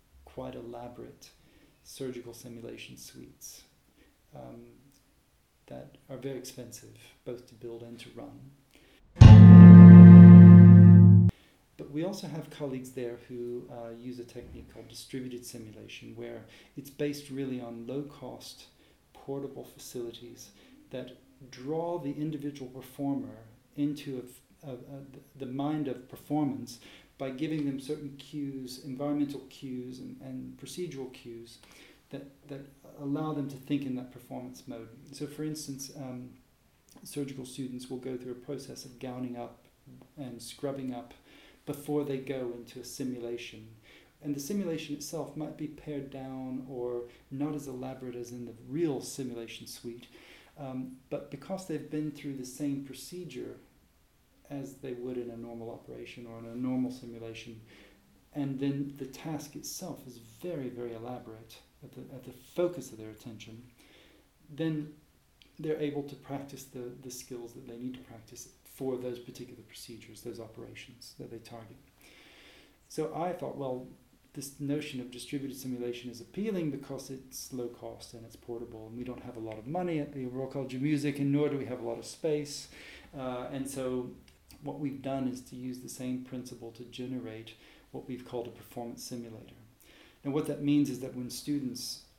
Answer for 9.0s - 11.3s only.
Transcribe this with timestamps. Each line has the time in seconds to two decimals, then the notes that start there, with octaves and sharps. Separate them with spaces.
9.21 G#2 F3 A3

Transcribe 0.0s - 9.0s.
quite elaborate surgical simulation suites um, that are very expensive, both to build and to run.